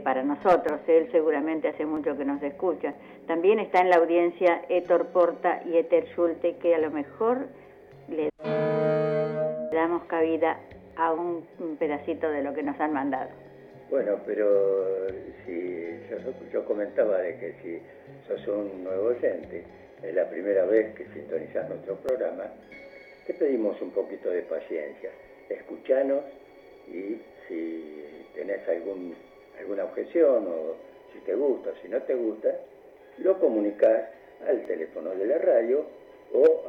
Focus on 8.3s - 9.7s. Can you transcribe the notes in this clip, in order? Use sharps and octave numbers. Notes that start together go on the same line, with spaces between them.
D2 D#3 A#3 A4 B4
A#3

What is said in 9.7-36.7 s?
damos cabida a un, pedacito de lo que nos han mandado. Bueno, pero si yo, comentaba de que si sos un nuevo oyente, es la primera vez que sintonizas nuestro programa, te pedimos un poquito de paciencia. Escuchanos y si tenés algún, alguna objeción o si te gusta o si no te gusta, lo comunicas al teléfono de la radio o